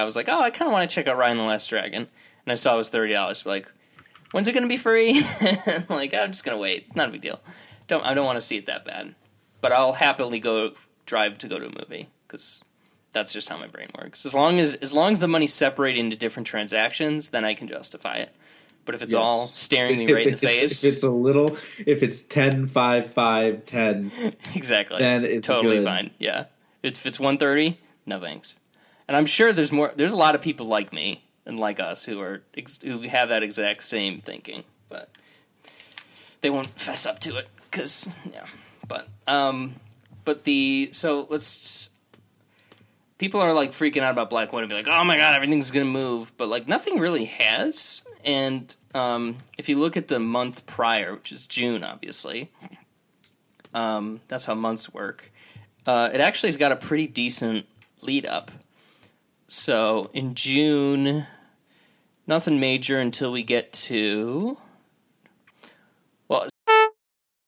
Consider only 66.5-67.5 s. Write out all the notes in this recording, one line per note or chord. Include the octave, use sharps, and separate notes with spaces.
A4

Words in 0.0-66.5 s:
was like, oh, I kind of want to check out Raya and the Last Dragon, and I saw it was thirty dollars. Like, when's it going to be free? like, I'm just going to wait. Not a big deal. Don't I don't want to see it that bad, but I'll happily go drive to go to a movie because that's just how my brain works. As long as as long as the money's separated into different transactions, then I can justify it. But if it's Yes. all staring me right in the face, If it's a little, if it's 10, 5, 5, 10, exactly. then it's totally good. fine. Yeah, if it's one thirty, no thanks. And I'm sure there's more. There's a lot of people like me and like us who are who have that exact same thinking, but they won't fess up to it because yeah. But um, but the so let's. People are like freaking out about Black Widow, be like, "Oh my god, everything's gonna move," but like nothing really has. And um, if you look at the month prior, which is June, obviously, um, that's how months work. Uh, it actually has got a pretty decent lead up. So in June, nothing major until we get to. Well,